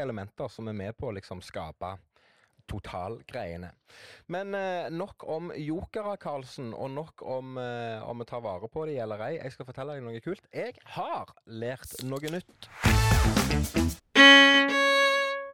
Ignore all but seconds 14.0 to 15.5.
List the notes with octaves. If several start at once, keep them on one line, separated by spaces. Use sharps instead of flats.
C#4
C#5